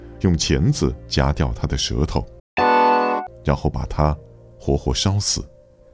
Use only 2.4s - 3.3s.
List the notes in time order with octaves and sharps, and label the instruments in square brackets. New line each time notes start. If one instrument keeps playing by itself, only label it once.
[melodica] G#3 D4 F#4 [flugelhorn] B3 [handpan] F#5 [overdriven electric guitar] A5